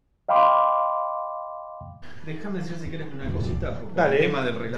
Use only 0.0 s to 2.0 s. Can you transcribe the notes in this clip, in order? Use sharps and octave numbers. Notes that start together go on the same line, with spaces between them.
D#5 F5 G5 B5 C6 D6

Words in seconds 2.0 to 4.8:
Déjame decir si quieres una cosita Dale, el tema del reglamento.